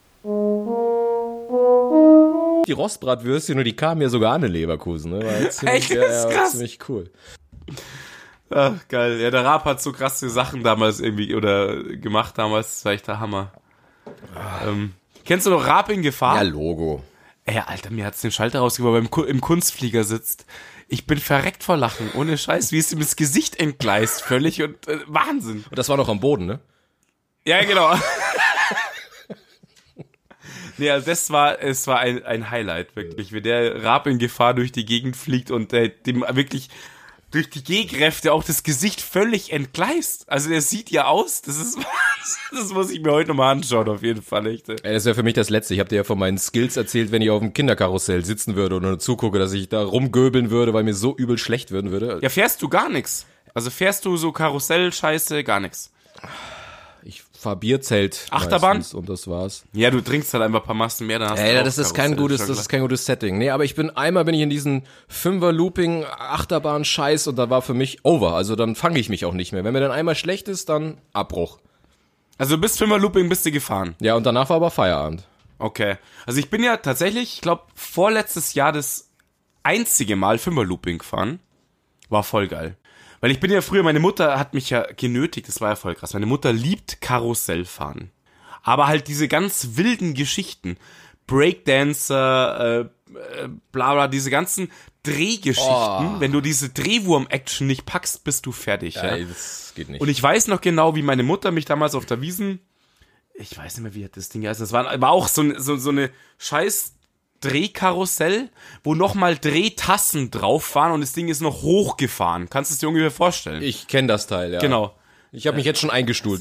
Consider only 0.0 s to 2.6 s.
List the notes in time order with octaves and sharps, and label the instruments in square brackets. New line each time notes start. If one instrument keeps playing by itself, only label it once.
[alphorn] G#3
A#3
B3
D#4
E4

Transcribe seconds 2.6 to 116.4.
die Rostbratwürstchen und die kamen ja sogar an in Leverkusen. Ne? War halt ziemlich, Echt? Das ist war krass. ziemlich cool. Ach, geil. Ja, der Raab hat so krasse Sachen damals irgendwie oder gemacht damals. Das war echt der Hammer. Ähm, kennst du noch Raab in Gefahr? Ja, Logo. Ey, Alter, mir hat's den Schalter rausgeworfen, weil er im, Ku- im Kunstflieger sitzt. Ich bin verreckt vor Lachen, ohne Scheiß, wie es ihm das Gesicht entgleist, völlig und äh, Wahnsinn. Und das war noch am Boden, ne? Ja, genau. Nee, also das war, es war ein, ein Highlight, wirklich, wie der Raab in Gefahr durch die Gegend fliegt und äh, dem wirklich durch die Gehkräfte auch das Gesicht völlig entgleist. Also der sieht ja aus, das ist, das muss ich mir heute nochmal anschauen, auf jeden Fall, echt. ey. Das wäre für mich das Letzte. Ich habe dir ja von meinen Skills erzählt, wenn ich auf dem Kinderkarussell sitzen würde und nur zugucke, dass ich da rumgöbeln würde, weil mir so übel schlecht werden würde. Ja, fährst du gar nix. Also fährst du so Karussell-Scheiße, gar nix. Ich fahr Bierzelt. Achterbahn? meistens Und das war's. Ja, du trinkst halt einfach ein paar Massen mehr, dann hast Ey, du das ist kein gutes, das ist kein gutes Setting. Nee, aber ich bin einmal bin ich in diesen Fünfer Looping Achterbahn Scheiß und da war für mich over. Also dann fange ich mich auch nicht mehr. Wenn mir dann einmal schlecht ist, dann Abbruch. Also bis Fünfer Looping bist du gefahren. Ja, und danach war aber Feierabend. Okay. Also ich bin ja tatsächlich, ich glaube, vorletztes Jahr das einzige Mal Fünfer Looping gefahren. War voll geil. Weil ich bin ja früher, meine Mutter hat mich ja genötigt, das war ja voll krass. Meine Mutter liebt Karussellfahren. Aber halt diese ganz wilden Geschichten. Breakdancer, äh, äh, bla bla, diese ganzen Drehgeschichten. Wenn du diese Drehwurm-Action nicht packst, bist du fertig. Ja? Ey, das geht nicht. Und ich weiß noch genau, wie meine Mutter mich damals auf der Wiesen, ich weiß nicht mehr, wie das Ding heißt, das war, war auch so, so, so eine scheiß Drehkarussell, wo nochmal Drehtassen drauf waren und das Ding ist noch hochgefahren. Kannst du es dir ungefähr vorstellen? ich kenne das Teil, ja. genau. Ich habe mich jetzt schon eingestuhlt,